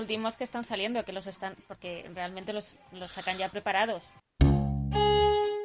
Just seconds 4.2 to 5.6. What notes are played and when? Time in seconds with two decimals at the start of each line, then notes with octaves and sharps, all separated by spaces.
4.41 C#2
4.92 G#4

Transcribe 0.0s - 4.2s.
últimos que están saliendo, que los están, porque realmente los, los sacan ya preparados